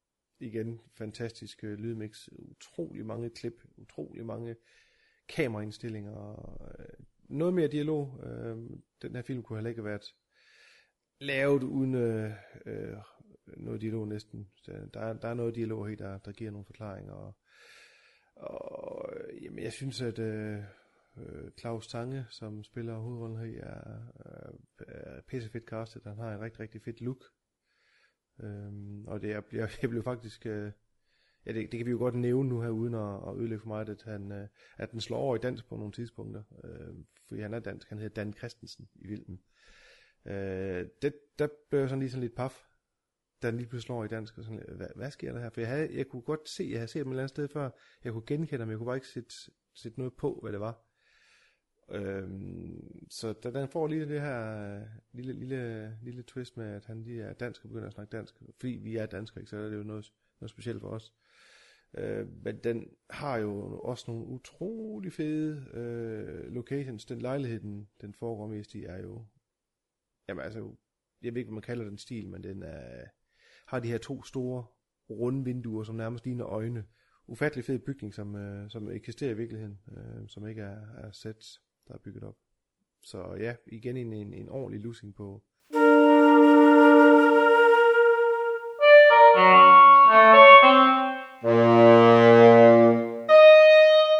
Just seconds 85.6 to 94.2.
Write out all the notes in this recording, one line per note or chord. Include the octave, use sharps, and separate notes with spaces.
D4 A#4
D5
A#4
F#3
C#4
A3
C#5
C4
A#2
D#5